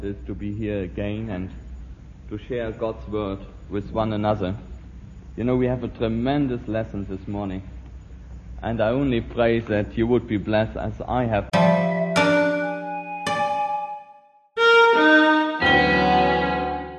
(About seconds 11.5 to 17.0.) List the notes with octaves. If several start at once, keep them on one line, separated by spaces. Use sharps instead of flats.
F3 G3 E5
D4 A#4 F#6
G#5
D5
A#4
D#4
D2 E3 F#3 B3 C#4 G5 G7